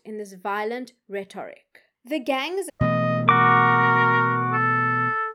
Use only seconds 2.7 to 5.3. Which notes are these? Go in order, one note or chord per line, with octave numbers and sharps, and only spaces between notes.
B2 E3 A3 D#5
F#4 A#4 D6
A4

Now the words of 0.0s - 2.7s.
in this violent rhetoric. The gangs